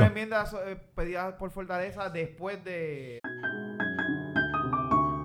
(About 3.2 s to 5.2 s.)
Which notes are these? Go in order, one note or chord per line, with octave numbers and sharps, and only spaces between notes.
B2 G#6
G6
G#3
F#2 G#6
G#6
D3
D2 G6
D#6
C3
D6
D2 C#6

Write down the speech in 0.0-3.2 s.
Fueron enmiendas eh, pedidas por Fortaleza después de.